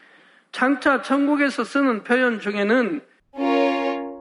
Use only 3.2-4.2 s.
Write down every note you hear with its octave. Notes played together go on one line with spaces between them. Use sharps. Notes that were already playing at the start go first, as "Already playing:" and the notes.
C#4 F4 A#4 C#5